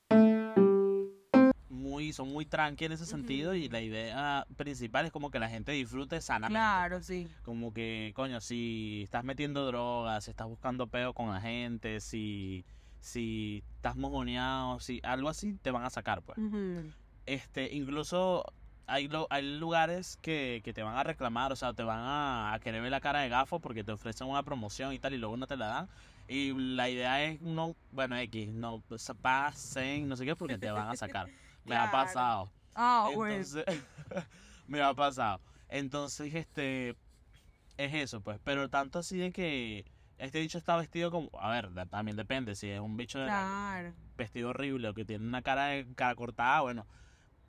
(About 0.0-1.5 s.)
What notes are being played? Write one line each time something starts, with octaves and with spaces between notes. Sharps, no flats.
A3
G3
C4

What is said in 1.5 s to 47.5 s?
Muy, son muy tranqui en ese sentido y la idea principal es como que la gente disfrute sanamente. Claro, sí. Como que, coño, si estás metiendo drogas, si estás buscando peo con la gente, si, si estás mojoneado, si algo así, te van a sacar, pues. Este, incluso hay, lo- hay lugares que, que te van a reclamar, o sea, te van a, a querer ver la cara de gafo porque te ofrecen una promoción y tal y luego no te la dan. Y la idea es no, bueno, X, no pasen, no sé qué, porque te van a sacar. Me ha pasado. Ah. Entonces, me ha pasado. Entonces, este, es eso, pues. Pero tanto así de que este bicho está vestido como, a ver, de- también depende, si es un bicho de Claro. vestido horrible o que tiene una cara de cara cortada, bueno,